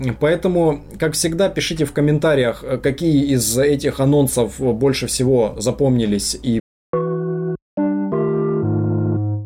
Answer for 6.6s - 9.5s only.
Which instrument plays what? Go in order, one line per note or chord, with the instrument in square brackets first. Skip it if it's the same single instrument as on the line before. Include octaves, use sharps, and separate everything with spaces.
[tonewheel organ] E3 F#4
[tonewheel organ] G3 [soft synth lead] D4
[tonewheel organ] D#3 A3 F4 [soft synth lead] G4
[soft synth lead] G#2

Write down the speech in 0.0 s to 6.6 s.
поэтому, как всегда, пишите в комментариях, э, какие из этих анонсов больше всего запомнились и